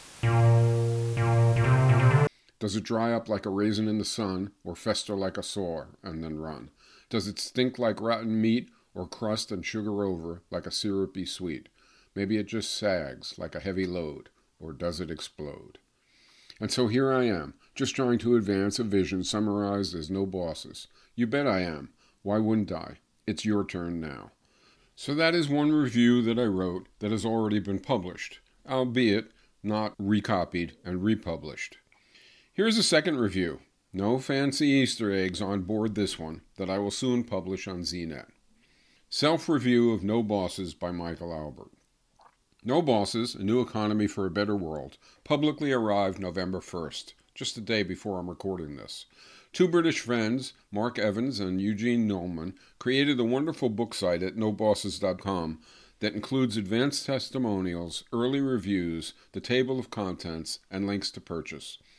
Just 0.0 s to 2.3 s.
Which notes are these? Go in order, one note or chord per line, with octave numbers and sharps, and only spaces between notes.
A#2
A#2
A#2
C3
A#2
C3
D3